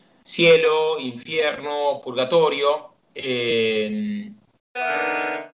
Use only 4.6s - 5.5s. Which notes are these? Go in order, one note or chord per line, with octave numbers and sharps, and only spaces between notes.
D3 E3 A#3 B3 D#4